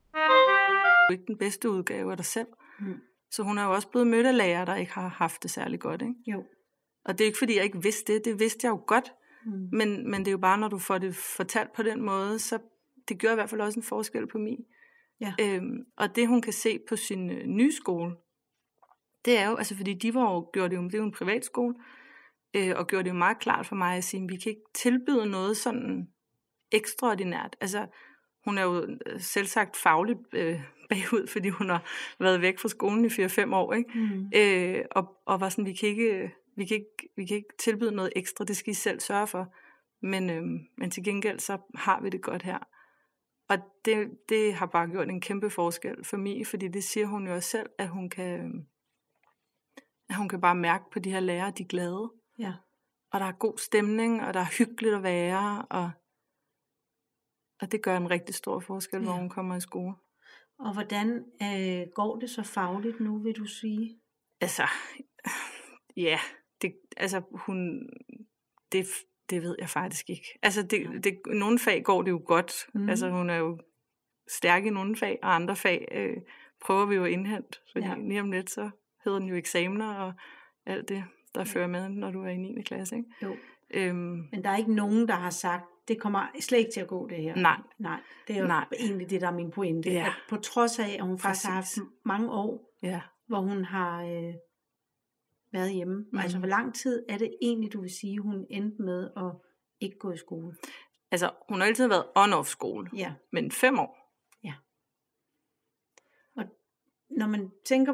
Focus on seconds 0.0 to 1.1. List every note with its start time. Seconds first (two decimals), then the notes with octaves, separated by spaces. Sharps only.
0.15 D#4
0.29 C5
0.48 G4
0.69 G4
0.84 F5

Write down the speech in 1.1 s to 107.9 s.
ikke den bedste udgave af dig selv. Mm. Så hun er jo også blevet mødt af lærere, der ikke har haft det særlig godt, ikke? Jo. Og det er ikke, fordi jeg ikke vidste det, det vidste jeg jo godt, Mm. men, men det er jo bare, når du får det fortalt på den måde, så det gør i hvert fald også en forskel på mig. Ja. Øhm, og det hun kan se på sin øh, nye skole, det er jo, altså fordi de var jo, gjorde det jo, det er jo en privatskole, øh, og gjorde det jo meget klart for mig at sige, at vi kan ikke tilbyde noget sådan ekstraordinært. Altså, hun er jo øh, selvsagt fagligt øh, bagud, fordi hun har været væk fra skolen i 4-5 år, ikke? Mm. Øh, og, og var sådan, vi kan, ikke, vi, kan ikke, vi kan ikke tilbyde noget ekstra, det skal I selv sørge for. Men, øh, men til gengæld, så har vi det godt her. og det, det har bare gjort en kæmpe forskel for mig, fordi det siger hun jo også selv, at hun kan, at hun kan bare mærke på de her lærere, de er glade. Ja. Og der er god stemning, og der er hyggeligt at være, og, og det gør en rigtig stor forskel, ja. hvor hun kommer i skole. Og hvordan øh, går det så fagligt nu, vil du sige? Altså, ja, det, altså hun, det, det ved jeg faktisk ikke. Altså, det, det, nogle fag går det jo godt. Mm. Altså, hun er jo stærk i nogle fag, og andre fag øh, prøver vi jo at indhente. Fordi ja. lige om lidt, så hedder den jo eksamener og alt det, der ja. fører med, når du er i 9. klasse. Ikke? Jo. Øhm, Men der er ikke nogen, der har sagt, det kommer slet ikke til at gå det her. Nej. Nej, det er jo Nej. egentlig det, der er min pointe. Ja. At på trods af, at hun Præcis. faktisk har haft mange år, ja. hvor hun har øh, været hjemme. Mm. Altså, hvor lang tid er det egentlig, du vil sige, hun endte med at ikke gå i skole? Altså, hun har altid været on-off skole. Ja. Men fem år. Ja. Og når man tænker